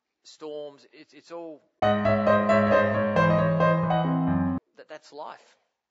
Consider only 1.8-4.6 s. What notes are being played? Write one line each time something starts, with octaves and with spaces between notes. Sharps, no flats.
G#2 D#5 F#5
G#2 C#5 E5
G#2 C5 D#5
G#2 C#5 E5
C#5
G#2 C5 D#5
G#2 C#5
E3 C5
D#5
E3 C#5
E3 C5 D#5
E3
D#5 F#5
C4
F#2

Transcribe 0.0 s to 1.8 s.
storms. It's, it's all